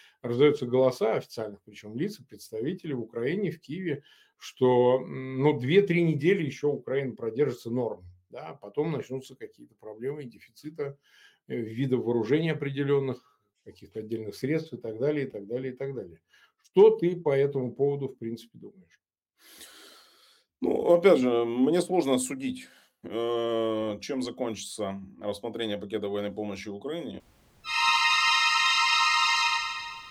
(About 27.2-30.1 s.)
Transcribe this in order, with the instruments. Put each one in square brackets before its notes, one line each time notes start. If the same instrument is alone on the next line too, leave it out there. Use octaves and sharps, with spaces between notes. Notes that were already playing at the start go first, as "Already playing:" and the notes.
[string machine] A#5 C6 D#6 E6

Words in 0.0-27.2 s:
Раздаются голоса официальных, причем лиц, представителей в Украине, в Киеве, что ну, 2-3 недели еще Украина продержится норм. Да, потом начнутся какие-то проблемы дефицита э, видов вооружений определенных, каких-то отдельных средств и так далее, и так далее, и так далее. Что ты по этому поводу, в принципе, думаешь? Ну, опять же, мне сложно судить Э, чем закончится рассмотрение пакета военной помощи Украине?